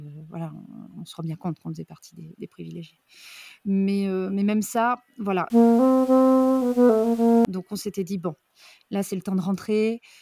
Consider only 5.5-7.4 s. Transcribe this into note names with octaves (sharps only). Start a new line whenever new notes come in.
A#3
C4
C4
B3
B3
A3
A#3
A#3